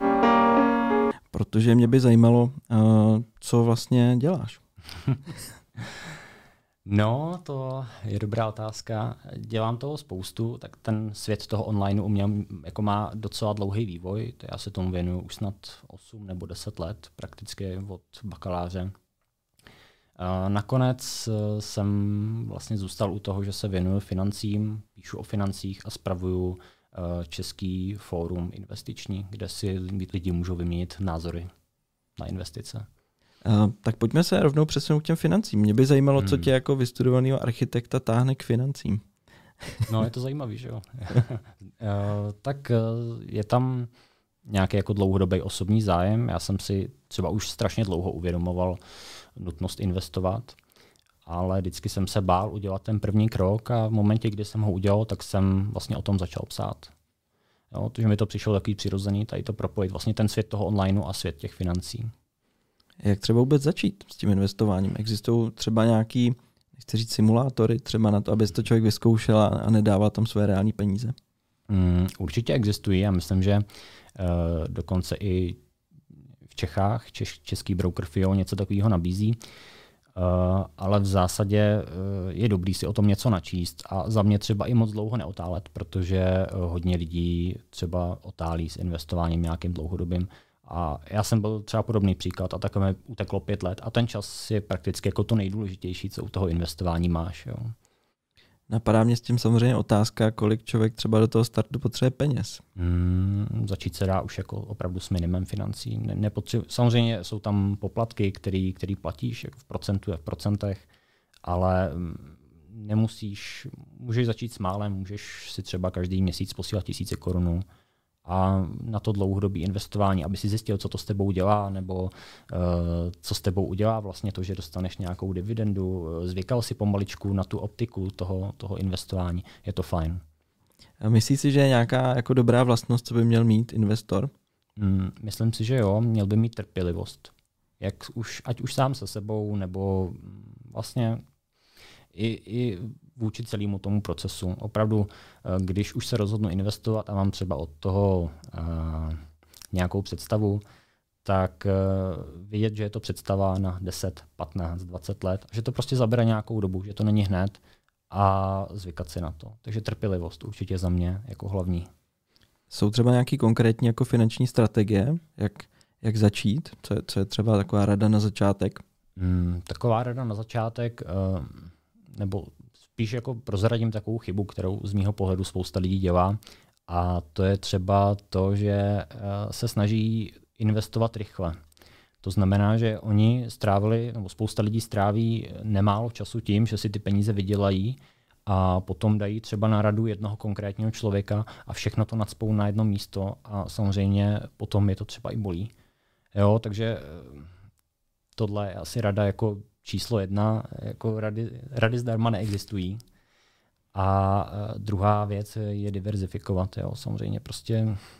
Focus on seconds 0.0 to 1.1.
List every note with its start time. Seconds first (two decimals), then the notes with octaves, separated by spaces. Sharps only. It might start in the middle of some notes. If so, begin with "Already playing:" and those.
Already playing: G3 A#3 C#4
0.23 A#3
0.57 C#4
0.90 G#4